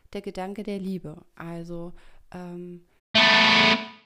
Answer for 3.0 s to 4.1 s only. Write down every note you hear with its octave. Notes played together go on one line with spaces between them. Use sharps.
A3 B3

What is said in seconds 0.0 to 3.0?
der Gedanke der Liebe. Also ähm,